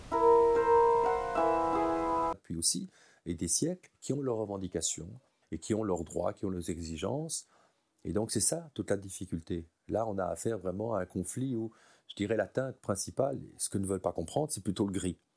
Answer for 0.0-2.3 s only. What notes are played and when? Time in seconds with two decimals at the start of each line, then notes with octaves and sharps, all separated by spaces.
0.12 E4 A#4
0.55 A#4 C5
1.03 C5 F5 F#5
1.35 E3 E5
1.73 E4 G#4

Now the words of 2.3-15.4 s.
depuis aussi, et des siècles, qui ont leurs revendications, et qui ont leurs droits, qui ont leurs exigences. Et donc c'est ça toute la difficulté. Là, on a affaire vraiment à un conflit où, je dirais, la teinte principale, ce que ne veulent pas comprendre, c'est plutôt le gris.